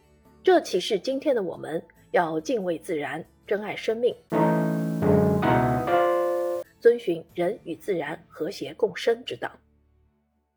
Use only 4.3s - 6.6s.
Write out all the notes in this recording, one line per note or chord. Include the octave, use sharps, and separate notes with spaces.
E3 A3 C#4 D#4
F#2 D3 G#3
C#2 B2 D#4 E4 F#5 D#6
F4 C5 D5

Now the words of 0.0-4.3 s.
这启示今天的我们要敬畏自然、珍爱生命、